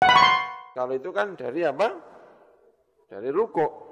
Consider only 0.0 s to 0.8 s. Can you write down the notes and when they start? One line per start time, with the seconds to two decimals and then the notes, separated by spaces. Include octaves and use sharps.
0.02 F#5
0.09 B5
0.16 C#6
0.22 C6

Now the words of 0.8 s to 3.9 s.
Kalau itu kan dari apa? Dari rukuk.